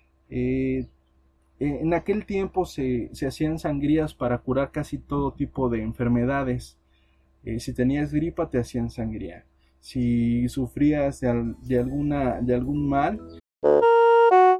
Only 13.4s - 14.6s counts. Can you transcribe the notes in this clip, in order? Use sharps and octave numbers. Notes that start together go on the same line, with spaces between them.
D2
A#4
F#4